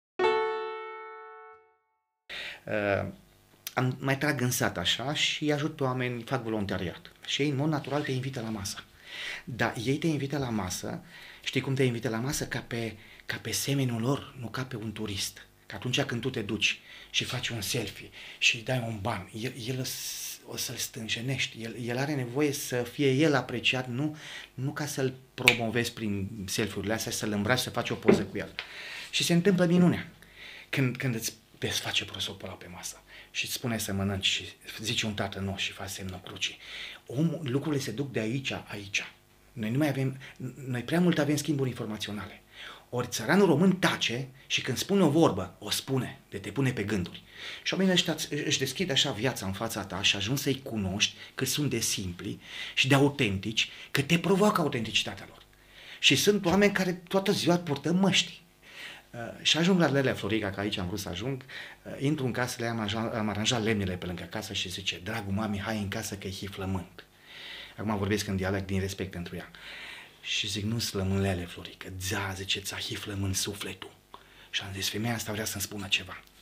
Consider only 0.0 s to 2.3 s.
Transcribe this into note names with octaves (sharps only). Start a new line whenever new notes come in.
F#4 A4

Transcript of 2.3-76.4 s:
Uh, am, mai trag în sat așa și ajut pe oameni, fac voluntariat. Și ei, în mod natural, te invită la masă. Dar ei te invită la masă, știi cum te invită la masă? Ca pe, ca pe semenul lor, nu ca pe un turist. Că atunci când tu te duci și faci un selfie și îi dai un ban, el, el o să-l stânjenești. El, el are nevoie să fie el apreciat, nu, nu ca să-l promovezi prin selfie-urile astea, să-l îmbraci, să faci o poză cu el. Și se întâmplă minunea. Când, când îți desface prosopul ăla pe masă și îți spune să mănânci și zici un tată nu și faci semnul crucii. Om, lucrurile se duc de aici, aici. Noi nu mai avem, noi prea mult avem schimburi informaționale. Ori țăranul român tace și când spune o vorbă, o spune, de te pune pe gânduri. Și oamenii ăștia își deschid așa viața în fața ta și ajung să-i cunoști cât sunt de simpli și de autentici, că te provoacă autenticitatea lor. Și sunt oameni care toată ziua purtă măști. Uh, și ajung la Lele Florica, că aici am vrut să ajung, uh, intru în casă, le am, aranjat, am aranjat lemnele pe lângă casă și zice, dragul mami, hai în casă că e hiflământ. Acum vorbesc în dialect din respect pentru ea. Și zic, nu slămânlele, Florică, da, zice, ți-a hiflământ sufletul. Și am zis, femeia asta vrea să-mi spună ceva.